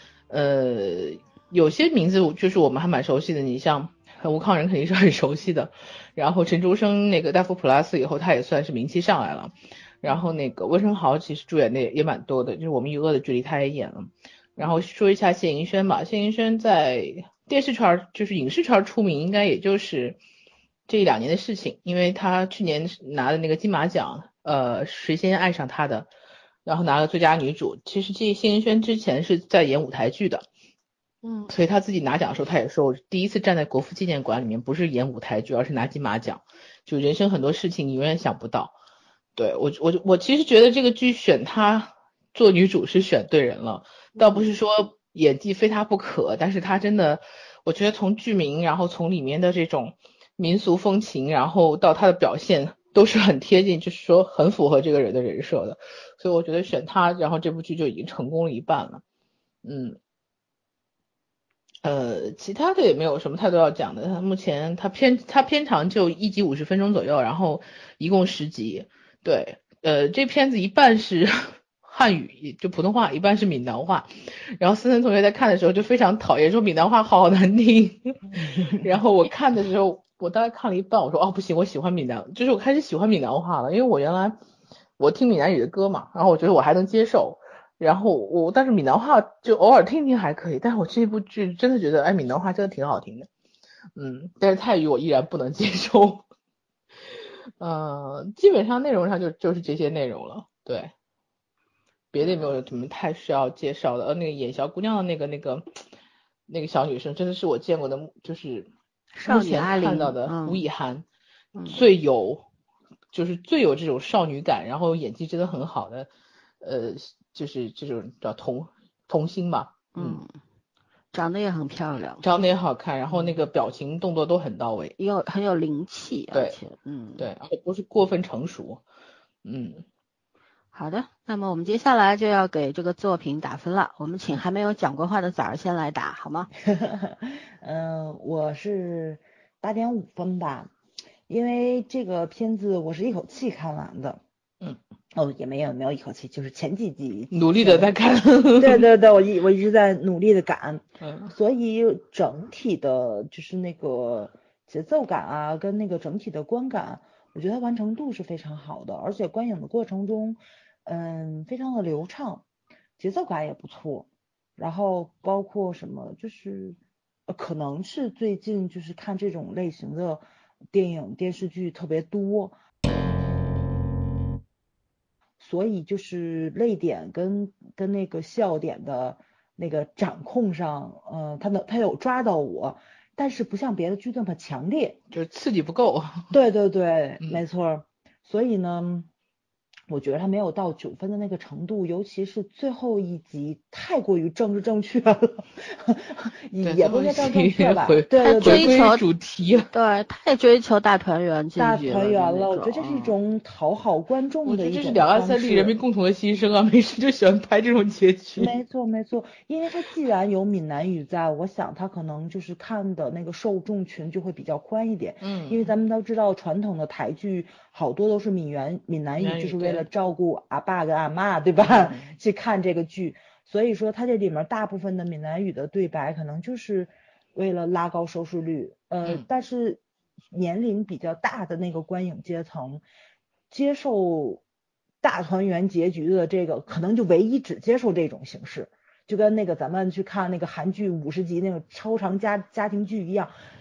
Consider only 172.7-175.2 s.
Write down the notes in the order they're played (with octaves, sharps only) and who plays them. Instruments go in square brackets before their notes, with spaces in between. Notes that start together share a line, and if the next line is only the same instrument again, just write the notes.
[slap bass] F1 F#2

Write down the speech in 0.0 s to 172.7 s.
呃，有些名字就是我们还蛮熟悉的，你像吴康仁肯定是很熟悉的。然后陈竹生那个大夫 plus 以后，他也算是名气上来了。然后那个温升豪其实主演的也蛮多的，就是我们与恶的距离他也演了。然后说一下谢盈萱吧，谢盈萱在。电视圈就是影视圈出名，应该也就是这一两年的事情，因为他去年拿的那个金马奖，呃，谁先爱上他的，然后拿了最佳女主。其实这谢盈萱之前是在演舞台剧的，嗯，所以她自己拿奖的时候，她也说，我第一次站在国父纪念馆里面，不是演舞台剧，而是拿金马奖。就人生很多事情你永远想不到。对我，我我其实觉得这个剧选她做女主是选对人了，倒不是说。演技非她不可，但是她真的，我觉得从剧名，然后从里面的这种民俗风情，然后到她的表现，都是很贴近，就是说很符合这个人的人设的，所以我觉得选他，然后这部剧就已经成功了一半了。嗯，呃，其他的也没有什么太多要讲的。他目前他片他片长就一集五十分钟左右，然后一共十集。对，呃，这片子一半是。汉语就普通话，一半是闽南话。然后思森同学在看的时候就非常讨厌，说闽南话好难听。然后我看的时候，我大概看了一半，我说哦不行，我喜欢闽南，就是我开始喜欢闽南话了。因为我原来我听闽南语的歌嘛，然后我觉得我还能接受，然后我但是闽南话就偶尔听听还可以，但是我这部剧真的觉得哎闽南话真的挺好听的，嗯，但是泰语我依然不能接受，呃，基本上内容上就就是这些内容了，对，别的也没有什么太需要介绍的，呃，那个演小姑娘的那个那个那个小女生真的是我见过的，就是少女阿看到的吴以涵最有。就是最有这种少女感，然后演技真的很好的，呃，就是这种叫童童星嘛，嗯，长得也很漂亮，长得也好看，然后那个表情动作都很到位，有很有灵气，而且，嗯，对，而且不是过分成熟，嗯，好的，那么我们接下来就要给这个作品打分了，我们请还没有讲过话的崽儿先来打，好吗？嗯， 我是八点五分吧。因为这个片子我是一口气看完的，嗯，哦，也没有没有一口气，就是前几集。努力的在看，对对对，我一我一直在努力的赶，嗯，所以整体的就是那个节奏感啊，跟那个整体的观感，我觉得完成度是非常好的，而且观影的过程中，嗯，非常的流畅，节奏感也不错，然后包括什么，就是可能是最近就是看这种类型的。电影电视剧特别多，